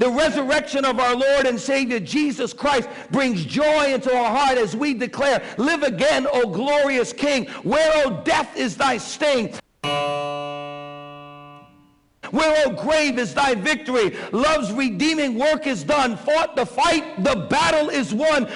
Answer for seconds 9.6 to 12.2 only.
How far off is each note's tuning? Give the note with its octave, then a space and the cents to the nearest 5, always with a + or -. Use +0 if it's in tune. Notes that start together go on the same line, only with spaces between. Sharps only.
D3 -25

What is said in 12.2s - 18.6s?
Where, O grave, is thy victory? Love's redeeming work is done. Fought the fight, the battle is won.